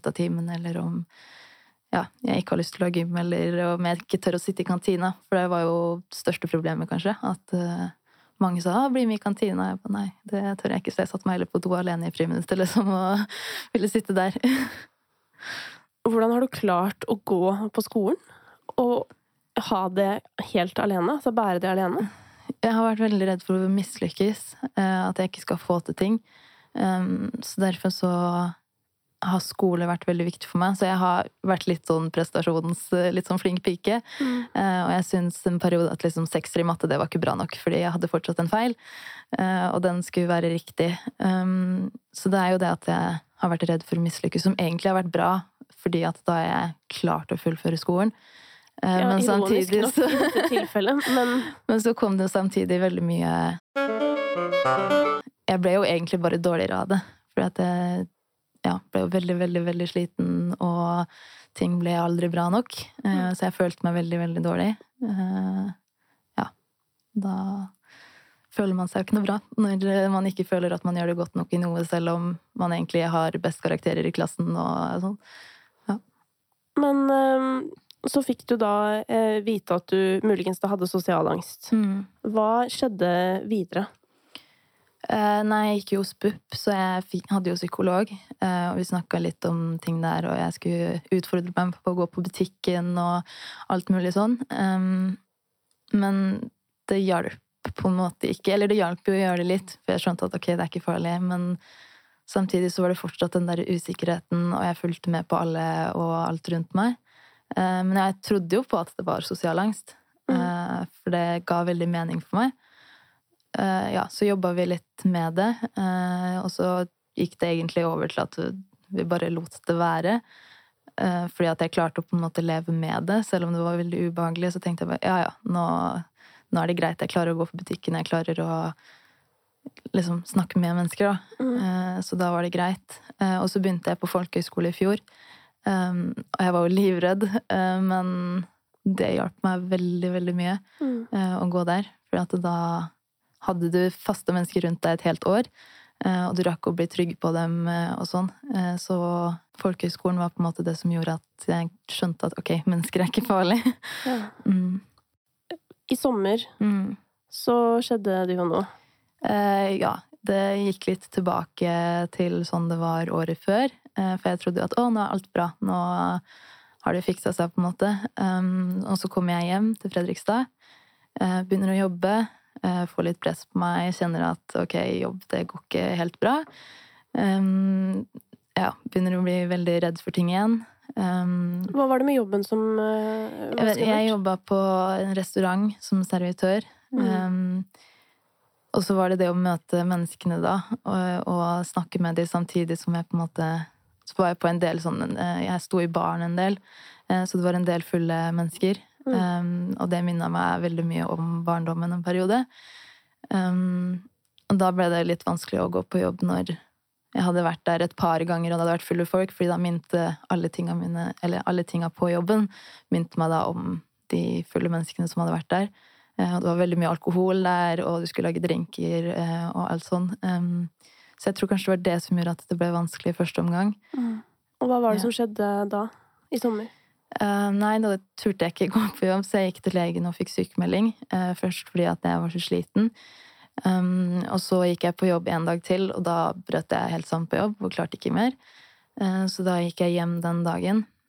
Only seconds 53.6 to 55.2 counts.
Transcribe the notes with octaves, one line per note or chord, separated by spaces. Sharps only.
C#4
A3
D4
C#5
F3
C#5
C3
G3
D4
A4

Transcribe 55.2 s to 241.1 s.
Jeg ble jo egentlig bare dårligere av det. For at jeg ja, ble jo veldig, veldig veldig sliten, og ting ble aldri bra nok. Mm. Så jeg følte meg veldig, veldig dårlig. Eh, Ja. Da føler man seg jo ikke noe bra. Når man ikke føler at man gjør det godt nok i noe, selv om man egentlig har best karakterer i klassen og sånn. Men øhm, så fikk du da eh, vite at du muligens da hadde sosial angst. Mm. Hva skjedde videre? Eh, nei, jeg gikk jo hos BUP, så jeg fikk, hadde jo psykolog. Eh, og vi snakka litt om ting der, og jeg skulle utfordre meg på å gå på butikken og alt mulig sånn. Men det hjalp på en måte ikke. Eller det hjalp jo å gjøre det litt, for jeg skjønte at ok, det er ikke farlig. Men samtidig så var det fortsatt den der usikkerheten, og jeg fulgte med på alle og alt rundt meg. Eh, men jeg trodde jo på at det var sosial angst, eh, for det ga veldig mening for meg. Eh, ja, så jobba vi litt med det, og så gikk det egentlig over til at vi bare lot det være. Fordi at jeg klarte å på en måte leve med det, selv om det var veldig ubehagelig. Så tenkte jeg bare ja, ja, nå, nå er det greit. Jeg klarer å gå på butikken, jeg klarer å liksom snakke med mennesker. da. Mm. Så da var det greit. Og så begynte jeg på folkehøyskole i fjor. Um, Og jeg var jo livredd, uh, men det hjalp meg veldig, veldig mye Mm. uh, å gå der. For at da hadde du faste mennesker rundt deg et helt år, uh, og du rakk å bli trygg på dem og sånn. Så folkehøyskolen var på en måte det som gjorde at jeg skjønte at ok, mennesker er ikke farlig. Ja. Mm. I sommer Mm. så skjedde det jo noe. Ja, det gikk litt tilbake til sånn det var året før. Eh, for jeg trodde jo at å, nå er alt bra. Nå har det fiksa seg, på en måte. Um, og så kommer jeg hjem til Fredrikstad. eh, begynner å jobbe. eh, får litt press på meg. Kjenner at ok, jobb det går ikke helt bra. Um, ja, begynner å bli veldig redd for ting igjen. Um, Hva var det med jobben som uh, jeg, jeg jobba på en restaurant som servitør. Mm. Um, og så var det det å møte menneskene da, og, og snakke med dem samtidig som jeg på en måte Så var jeg på en del sånn eh, Jeg sto i baren en del, eh, så det var en del fulle mennesker. Um, og det minna meg veldig mye om barndommen en periode. Um, og da ble det litt vanskelig å gå på jobb når jeg hadde vært der et par ganger og det hadde vært fulle folk, fordi da minte alle tinga mine, eller alle tinga på jobben minte meg da om de fulle menneskene som hadde vært der. Eh, det var veldig mye alkohol der, og du skulle lage drinker eh, og alt sånn. Så jeg tror kanskje det var det som gjorde at det ble vanskelig i første omgang. Og hva var det Ja. som skjedde da? I sommer? Uh, nei, da turte jeg ikke gå på jobb, så jeg gikk til legen og fikk sykemelding. Uh, først fordi at jeg var så sliten. Um, og så gikk jeg på jobb en dag til, og da brøt jeg helt sammen på jobb og klarte ikke mer. Uh, så da gikk jeg hjem den dagen.